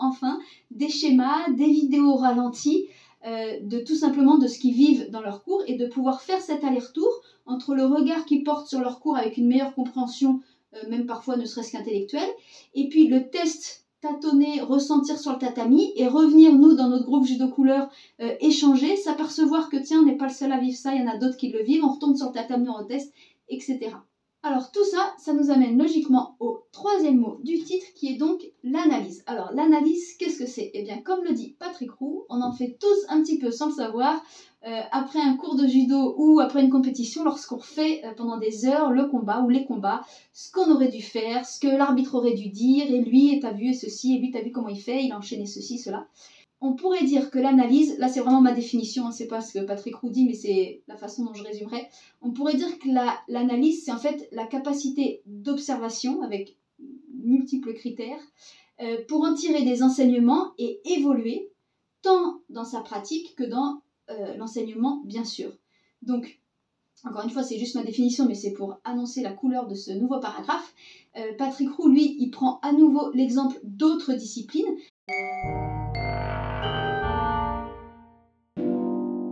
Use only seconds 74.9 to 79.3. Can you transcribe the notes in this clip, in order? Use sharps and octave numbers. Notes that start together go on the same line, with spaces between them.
G3 F#5 C7 C#7
A1 A2 D3 D#3
G1 F5
A#2 D#3 G#4 A4 G5
A#1 E2 A#2 A#3 D4
G3 B3 D4 D#4 F4